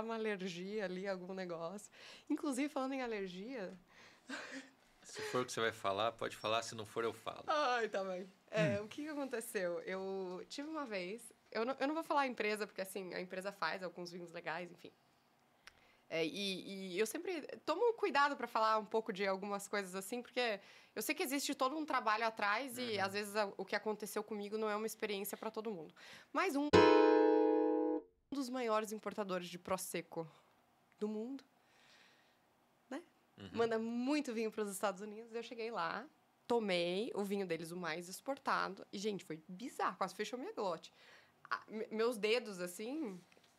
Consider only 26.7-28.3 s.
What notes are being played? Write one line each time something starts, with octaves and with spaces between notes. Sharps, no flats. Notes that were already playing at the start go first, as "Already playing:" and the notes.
D#4 F4 G#4 A4 B4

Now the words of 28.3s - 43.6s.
dos maiores importadores de Prosecco do mundo, né? Manda muito vinho para os Estados Unidos. Eu cheguei lá, tomei o vinho deles, o mais exportado, e, gente, foi bizarro, quase fechou minha glote. Ah, me- meus dedos, assim,